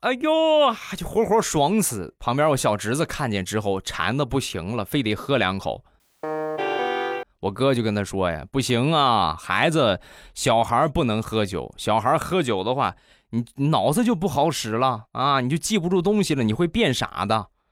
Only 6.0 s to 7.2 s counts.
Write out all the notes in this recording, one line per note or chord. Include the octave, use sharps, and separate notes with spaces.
D#3
B2 D3 F4 G4
B3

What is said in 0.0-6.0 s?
哎呦，就活活爽死。旁边我小侄子看见之后，馋的不行了，非得喝两口。